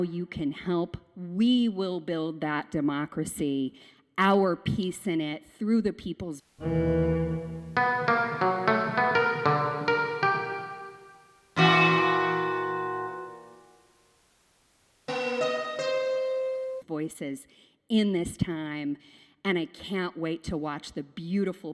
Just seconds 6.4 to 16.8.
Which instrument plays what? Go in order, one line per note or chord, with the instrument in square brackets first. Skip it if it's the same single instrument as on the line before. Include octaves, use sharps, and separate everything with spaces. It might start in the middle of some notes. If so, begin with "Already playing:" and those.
[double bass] D#2 E3
[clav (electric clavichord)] B3
A#3
F#3
A3
B3
A#4
D3
A#4
G4
[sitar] A#2 E3 F#4
A#3
D#5
C5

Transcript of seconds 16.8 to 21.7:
voices in this time. And I can't wait to watch the beautiful